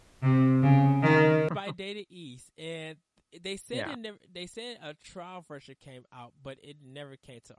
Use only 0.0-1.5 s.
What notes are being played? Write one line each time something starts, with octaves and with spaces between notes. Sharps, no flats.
C3
C#3
D#3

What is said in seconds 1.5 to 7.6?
by Data East, and they said yeah. it never, they said a trial version came out, but it never came to